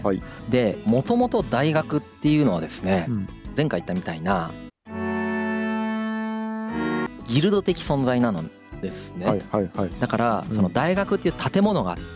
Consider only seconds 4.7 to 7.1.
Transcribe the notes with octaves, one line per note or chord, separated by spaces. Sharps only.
F#2 F#3 A3 A4
D#2 D#3 F#3 A#3 A#4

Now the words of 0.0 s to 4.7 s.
はいでもともと大学っていうのはですねうん前回言ったみたいな